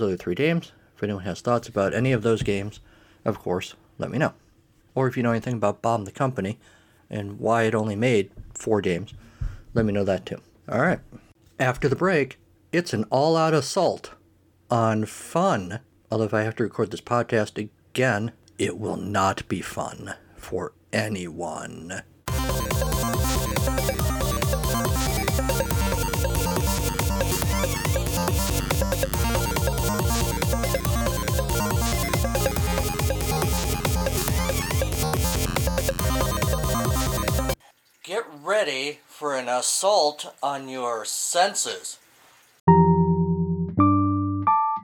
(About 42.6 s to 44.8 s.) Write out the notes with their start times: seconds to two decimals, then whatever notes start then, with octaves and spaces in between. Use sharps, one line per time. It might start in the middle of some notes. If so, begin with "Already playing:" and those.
42.67 F2 E3 F3 G4 A#5
43.77 G2 D4 D6
44.47 A5 D6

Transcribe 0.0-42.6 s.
other three games. If anyone has thoughts about any of those games, of course, let me know. Or if you know anything about Bomb the company and why it only made four games, let me know that too. All right. After the break, it's an all out assault on fun. Although, if I have to record this podcast again, it will not be fun for anyone. For an assault on your senses.